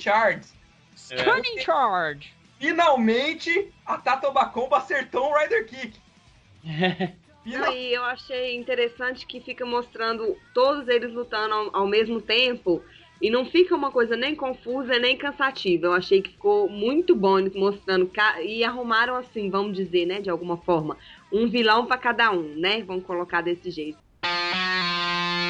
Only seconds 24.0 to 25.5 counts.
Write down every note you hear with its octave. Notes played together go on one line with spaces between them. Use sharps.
F3
F#3
F3